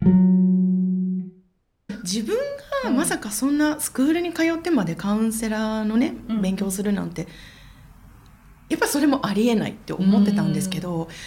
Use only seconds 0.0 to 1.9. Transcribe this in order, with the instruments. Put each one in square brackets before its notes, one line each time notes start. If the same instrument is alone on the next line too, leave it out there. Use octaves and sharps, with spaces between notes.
[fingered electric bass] F3 F#3